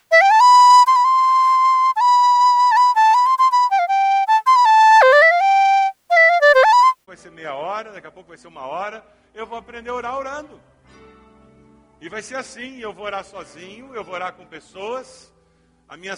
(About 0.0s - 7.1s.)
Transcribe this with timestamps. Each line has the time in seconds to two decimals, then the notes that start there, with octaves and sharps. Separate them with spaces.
0.12 E5
0.21 G5
0.31 A5
0.40 B5
0.87 C6
0.96 B5
1.05 C6
1.96 A5
2.01 B5
2.72 A5
2.77 B5
2.95 A5
3.14 B5
3.26 C6
3.39 C6
3.52 B5
3.71 G5
3.79 F5
3.88 G5
4.28 A5
4.47 C6
4.56 B5
4.65 A5
5.02 C5
5.13 D5
5.22 E5
5.31 F5
5.41 G5
6.10 F5
6.17 E5
6.29 F5
6.41 D5
6.55 C5
6.64 A5
6.73 B5
6.83 C6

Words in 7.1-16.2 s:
vai ser meia hora, daqui a pouco vai ser uma hora. Eu vou aprender a orar orando. E vai ser assim: eu vou orar sozinho, eu vou orar com pessoas. A minha